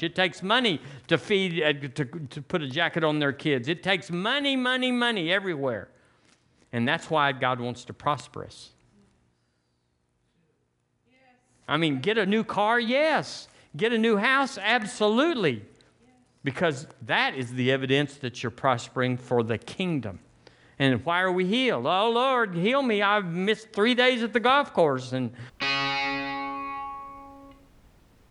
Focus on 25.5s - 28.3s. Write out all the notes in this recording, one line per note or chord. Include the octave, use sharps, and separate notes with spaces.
C#4 G#4